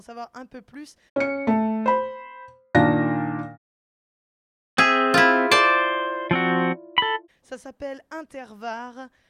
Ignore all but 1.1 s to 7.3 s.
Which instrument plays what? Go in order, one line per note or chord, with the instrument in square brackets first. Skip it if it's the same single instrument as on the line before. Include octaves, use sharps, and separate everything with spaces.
[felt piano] C#4 C#7
A3
C5 B5
A#2 D#3 D4 F5 A#6
[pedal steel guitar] C4 E5 [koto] G#4
[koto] E4 F4
[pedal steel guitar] C5 [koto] D5 A5
[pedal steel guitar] F3 C4 F#4
A4 B5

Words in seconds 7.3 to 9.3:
Ça s'appelle Intervar.